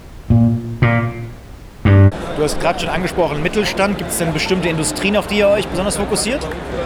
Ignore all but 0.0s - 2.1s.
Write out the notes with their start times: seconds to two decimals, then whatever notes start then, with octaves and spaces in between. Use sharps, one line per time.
0.30 A#2
0.82 A#2
1.85 G2